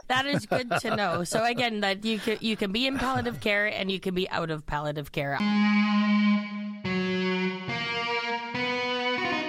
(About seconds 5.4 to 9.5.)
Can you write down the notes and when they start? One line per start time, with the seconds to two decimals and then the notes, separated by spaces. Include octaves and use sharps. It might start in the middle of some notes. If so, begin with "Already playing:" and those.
Already playing: G#3
6.85 F#3
7.69 A#3
8.55 B3
9.18 F#4
9.25 F4
9.32 D#4